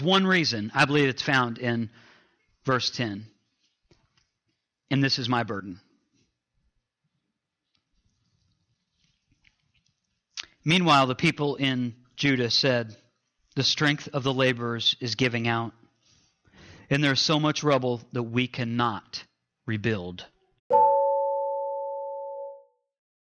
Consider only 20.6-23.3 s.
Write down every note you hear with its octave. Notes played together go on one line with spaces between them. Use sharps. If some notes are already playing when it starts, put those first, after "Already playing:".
B4 C#5 A5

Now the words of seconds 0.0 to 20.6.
one reason, I believe it's found in verse 10. And this is my burden. Meanwhile, the people in Judah said, The strength of the laborers is giving out. And there's so much rubble that we cannot rebuild